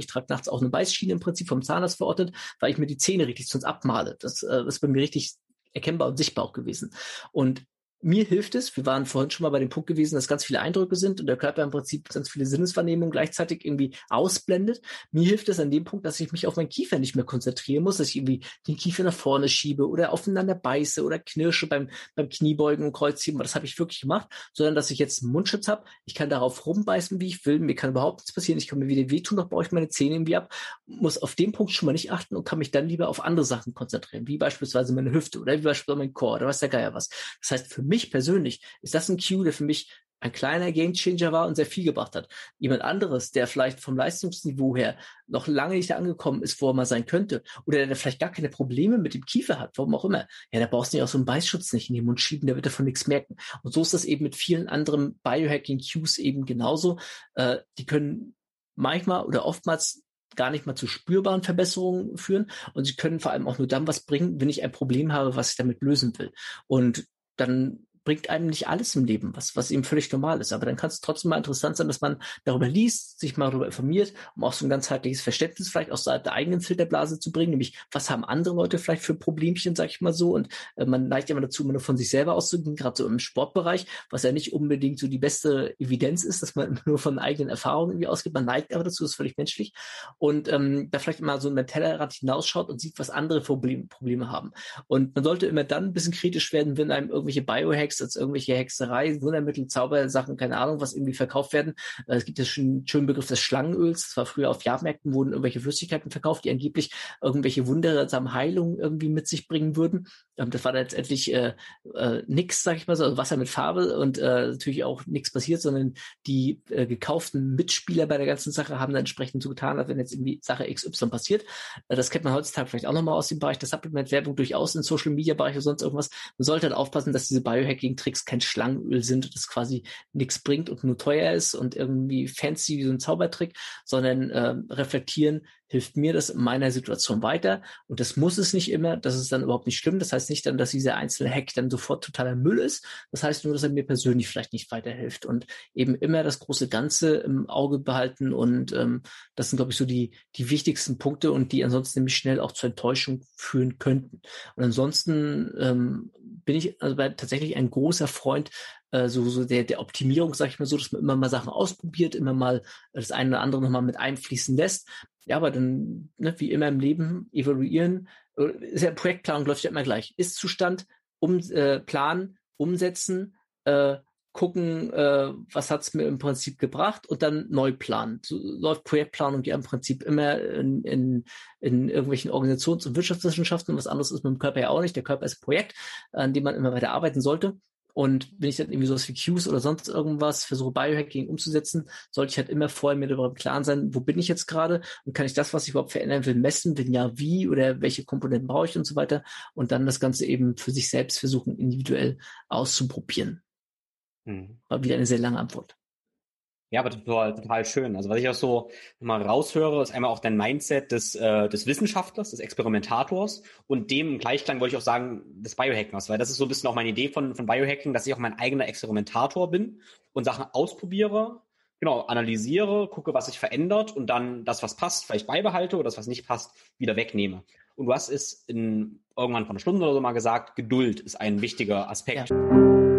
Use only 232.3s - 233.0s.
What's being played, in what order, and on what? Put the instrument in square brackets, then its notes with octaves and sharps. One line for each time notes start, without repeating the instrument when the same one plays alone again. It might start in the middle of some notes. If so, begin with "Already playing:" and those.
Already playing: [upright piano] F2 C3 G3
F2 C3 G3